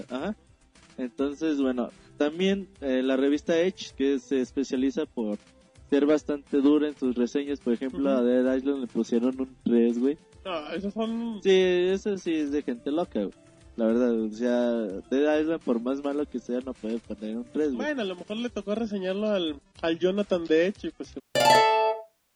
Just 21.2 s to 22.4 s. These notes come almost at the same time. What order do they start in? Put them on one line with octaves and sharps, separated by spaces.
D5 F5 A5 E5 A4